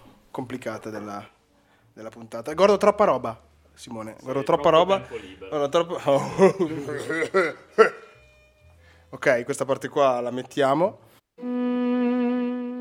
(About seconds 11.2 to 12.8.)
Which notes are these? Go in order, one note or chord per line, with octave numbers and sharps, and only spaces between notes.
B3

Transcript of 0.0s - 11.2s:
complicata della, della puntata. Guardo troppa roba, Simone. Guardo troppa roba. Guardo troppo... ok, questa parte qua la mettiamo.